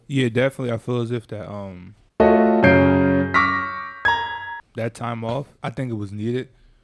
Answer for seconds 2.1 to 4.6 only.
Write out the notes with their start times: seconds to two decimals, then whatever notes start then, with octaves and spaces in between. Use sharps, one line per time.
2.20 A3 F4 F#4 A4 C#5 D#5
2.63 F#2 C#3 C#4 G6 C7 D7
3.34 C#6 D6 E6 F6 A#6 B6
4.05 A#5 G#6